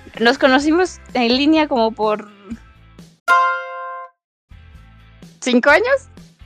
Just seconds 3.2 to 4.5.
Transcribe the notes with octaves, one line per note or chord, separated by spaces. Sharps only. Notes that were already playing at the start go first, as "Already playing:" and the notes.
C5 F5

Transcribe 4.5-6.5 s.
¿Cinco años?